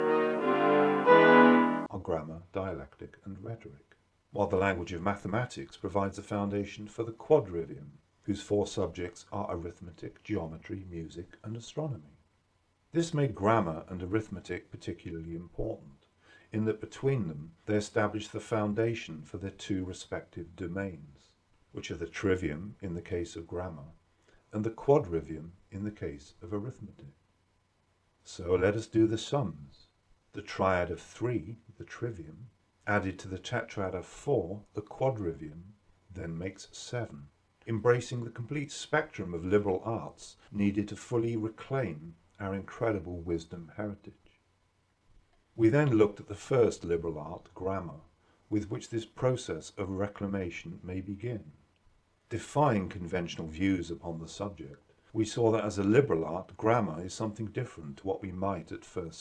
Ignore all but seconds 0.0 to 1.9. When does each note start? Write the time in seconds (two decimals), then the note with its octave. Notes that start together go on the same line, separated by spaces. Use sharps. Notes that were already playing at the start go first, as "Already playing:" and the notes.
Already playing: D#3 F#3 A#3
0.08 D#4
0.41 D3 G3 C4 F4
1.06 E3 G#3 B3 D4 B4